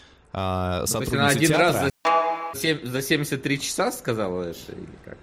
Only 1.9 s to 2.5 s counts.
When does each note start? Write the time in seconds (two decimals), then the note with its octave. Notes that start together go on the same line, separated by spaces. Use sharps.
2.05 E3 G#3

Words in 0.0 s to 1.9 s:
а, То есть она сотруднице один раз театра.